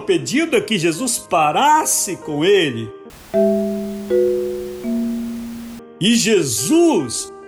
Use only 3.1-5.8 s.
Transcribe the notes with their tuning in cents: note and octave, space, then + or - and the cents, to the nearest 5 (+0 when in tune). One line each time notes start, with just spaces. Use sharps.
G#3 -20 G4 -10 E5 +0
F#4 -25 B4 +0
A#3 +0 E5 +0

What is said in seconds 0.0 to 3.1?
pedindo é que Jesus parasse com ele.